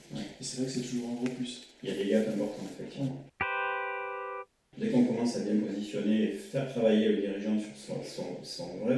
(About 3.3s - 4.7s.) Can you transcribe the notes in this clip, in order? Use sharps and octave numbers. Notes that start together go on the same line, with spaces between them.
G4 B4 C5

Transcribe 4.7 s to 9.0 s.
Dès qu'on commence à bien positionner et faire travailler le dirigeant sur son, son, vrai